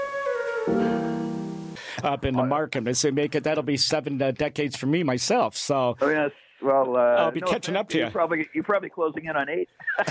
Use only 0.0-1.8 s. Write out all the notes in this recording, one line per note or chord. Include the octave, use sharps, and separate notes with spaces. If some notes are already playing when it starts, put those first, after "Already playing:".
Already playing: C#5
B4
A#4
A#4
A4
E3 G3 A#3